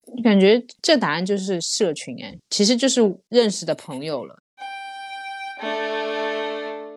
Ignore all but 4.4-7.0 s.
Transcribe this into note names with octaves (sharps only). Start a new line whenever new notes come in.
G5
A3 D4